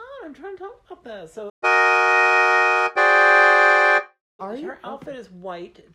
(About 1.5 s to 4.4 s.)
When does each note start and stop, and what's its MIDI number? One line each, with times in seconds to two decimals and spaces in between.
1.64 2.86 66
1.64 2.86 70
1.64 2.86 75
1.64 2.86 80
2.96 3.97 66
2.96 3.97 68
2.96 3.97 72
2.96 3.97 74
2.96 3.97 79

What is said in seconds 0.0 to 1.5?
on. I'm trying to talk about this. So